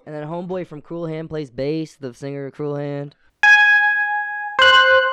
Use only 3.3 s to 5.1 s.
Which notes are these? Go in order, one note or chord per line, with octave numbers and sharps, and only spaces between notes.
G#5
C5 F#6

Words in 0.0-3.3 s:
And then homeboy from Cruel Hand plays bass. The singer of Cruel Hand,